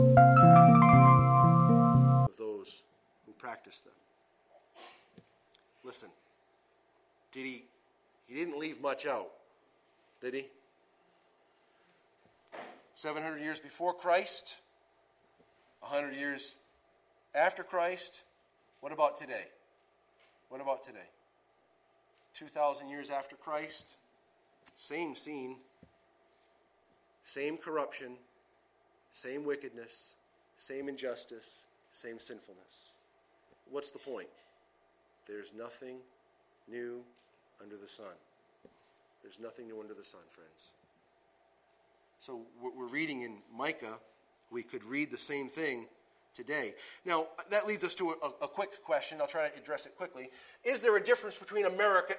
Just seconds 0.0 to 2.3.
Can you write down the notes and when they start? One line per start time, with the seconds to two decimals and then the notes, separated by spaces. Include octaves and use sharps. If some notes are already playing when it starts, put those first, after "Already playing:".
Already playing: C3 A#3 C5
0.17 C3 F5
0.36 E6
0.43 E3
0.56 D6
0.68 A#3
0.75 D6
0.82 C6
0.89 C3 D6
1.19 C3
1.44 E3
1.69 A#3
1.95 C3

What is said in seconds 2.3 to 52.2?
of those who practice them. Listen, did he? He didn't leave much out, did he? 700 years before Christ, 100 years after Christ. What about today? What about today? 2,000 years after Christ, same scene, Same corruption, same wickedness, same injustice, same sinfulness. What's the point? There's nothing new under the sun. There's nothing new under the sun, friends. So, what we're reading in Micah, we could read the same thing today. Now, that leads us to a, a, quick question. I'll try to address it quickly. Is there a difference between America